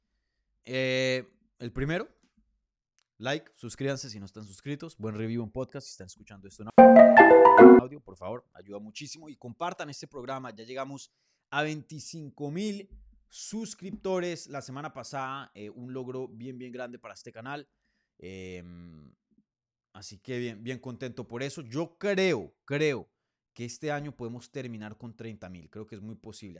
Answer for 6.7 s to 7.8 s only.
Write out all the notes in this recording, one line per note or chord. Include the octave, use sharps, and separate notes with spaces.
A#3 C5 G5
D#5 E5
E4 G4 F5 G#5 A5 A6
B4
A#5 B5
B3 C4 F#4 A#4 F5 F#6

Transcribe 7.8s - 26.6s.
audio, por favor, ayuda muchísimo y compartan este programa. Ya llegamos a 25 mil suscriptores la semana pasada, eh, un logro bien, bien grande para este canal. Em, así que bien, bien contento por eso. Yo creo, creo que este año podemos terminar con 30 mil, creo que es muy posible.